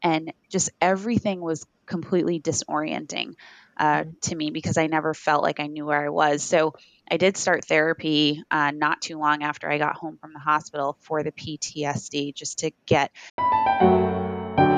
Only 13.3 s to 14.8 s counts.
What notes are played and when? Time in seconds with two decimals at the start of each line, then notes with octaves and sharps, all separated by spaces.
13.38 B5
13.52 A5
13.66 G5
13.80 F#2 F#3 A3 F#5
14.58 D3 F#3 G5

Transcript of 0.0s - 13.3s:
and just everything was completely disorienting uh, mm-hmm. to me because I never felt like I knew where I was. So I did start therapy uh, not too long after I got home from the hospital for the PTSD, just to get